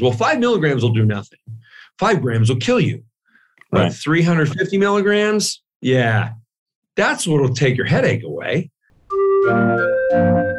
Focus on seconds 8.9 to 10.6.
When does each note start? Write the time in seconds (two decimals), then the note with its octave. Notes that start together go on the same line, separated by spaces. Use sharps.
9.11 G4
9.44 A#2 G3 A#3 A#4
9.78 C5
10.11 G2 F3 A#3